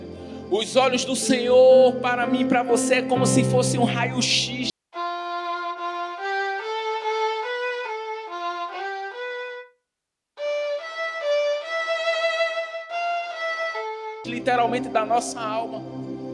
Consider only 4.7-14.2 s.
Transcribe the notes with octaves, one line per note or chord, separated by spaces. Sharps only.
F4
F4
G4
A4
A4
B4
A4
F4
G4
B4
D5
E5
D5
E5
F5
E5
A4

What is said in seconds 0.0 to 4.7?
Os olhos do Senhor para mim e para você é como se fosse um raio-x,